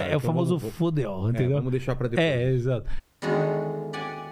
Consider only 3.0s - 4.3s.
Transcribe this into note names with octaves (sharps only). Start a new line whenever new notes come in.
E2 D3 D#3 G#3 F#4
G4 D5 F#5 G#5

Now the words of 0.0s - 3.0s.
É, o Então famoso vamos- fodeu, é, entendeu? vamos deixar para depois. É, exato.